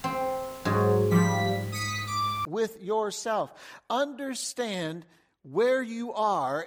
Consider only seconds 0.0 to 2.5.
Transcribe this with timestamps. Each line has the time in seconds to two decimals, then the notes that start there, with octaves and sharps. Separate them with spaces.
0.04 C4
0.65 G#2 F#3
1.11 F3 G3 B6
1.72 D#6 B6 C#7
2.07 D6